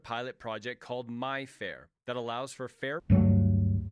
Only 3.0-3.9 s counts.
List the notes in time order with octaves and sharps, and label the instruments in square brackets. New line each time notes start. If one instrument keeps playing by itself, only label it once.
[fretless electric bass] D2 G2 F#3